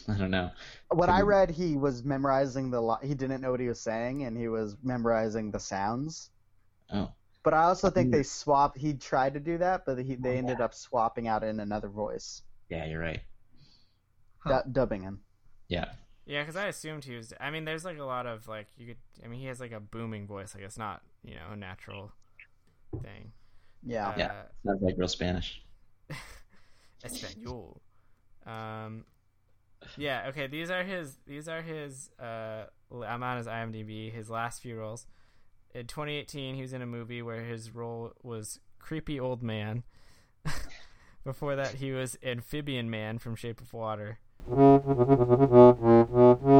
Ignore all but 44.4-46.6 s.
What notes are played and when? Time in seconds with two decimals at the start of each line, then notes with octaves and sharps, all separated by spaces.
44.48 B2
44.54 C#3
44.84 C#3
44.95 B2
45.06 C#3
45.15 B2
45.26 B2
45.36 C#3
45.48 B2
45.79 A#2
46.10 B2
46.42 C#3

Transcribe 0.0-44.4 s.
I don't know. What I read, he was memorizing the. Li- he didn't know what he was saying, and he was memorizing the sounds. Oh, But I also think they swap. He tried to do that, but he, they ended up swapping out in another voice, yeah, you're right. Huh. du- dubbing him. Yeah, Yeah, because I assumed he was. I mean, there's like a lot of like you could. I mean, he has like a booming voice. Like it's not you know a natural thing. Yeah. Uh, yeah. Sounds like real Spanish. Espanol. Um, yeah. Okay. These are his. These are his. Uh, I'm on his IMDb. His last few roles. In 2018, he was in a movie where his role was creepy old man. Before that, he was amphibian man from Shape of Water.